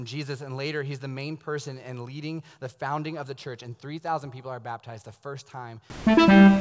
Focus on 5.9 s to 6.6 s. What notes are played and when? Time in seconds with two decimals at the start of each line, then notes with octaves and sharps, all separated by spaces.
6.07 A3
6.17 E4
6.28 G3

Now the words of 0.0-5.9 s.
Jesus, and later he's the main person in leading the founding of the church, and 3,000 people are baptized the first time